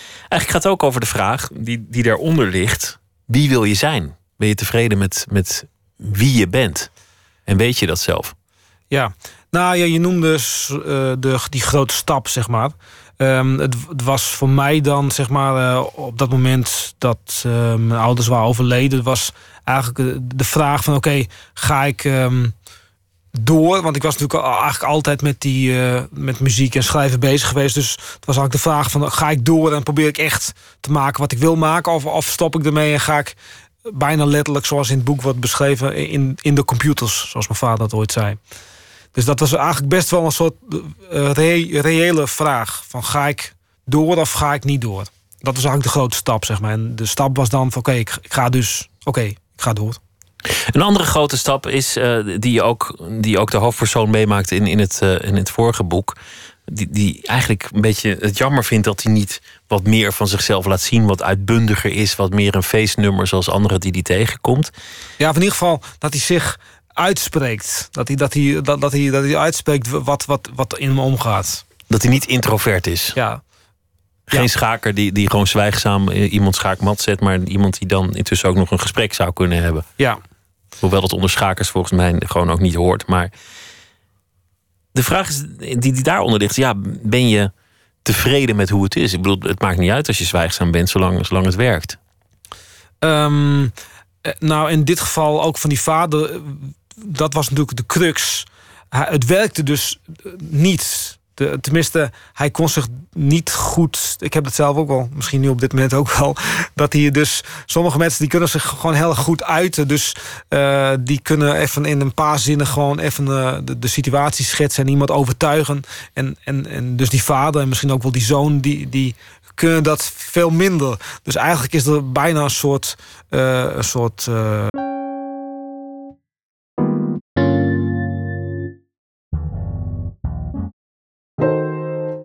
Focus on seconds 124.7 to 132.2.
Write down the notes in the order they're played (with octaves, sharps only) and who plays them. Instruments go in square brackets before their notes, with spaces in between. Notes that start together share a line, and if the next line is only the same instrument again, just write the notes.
[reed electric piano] C#4 C#5 G5
D#3 G3 G#3 A#3 B3 F4
[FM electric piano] G2 D3 A#3 C#4 F4 A6
[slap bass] D#2 D3 E3
G1 E2 B2
A#1 D#2
F2 G#3 A#3 C#4
[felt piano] D#3 D#4 F#4 A4 C5